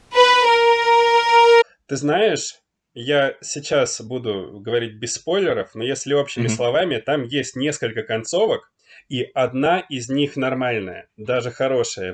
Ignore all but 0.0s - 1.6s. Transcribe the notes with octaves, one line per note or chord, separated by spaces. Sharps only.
B4
A#4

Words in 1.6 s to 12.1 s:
Ты знаешь, я сейчас буду говорить без спойлеров, но если общими mm-hmm. словами, там есть несколько концовок, и одна из них нормальная, даже хорошая.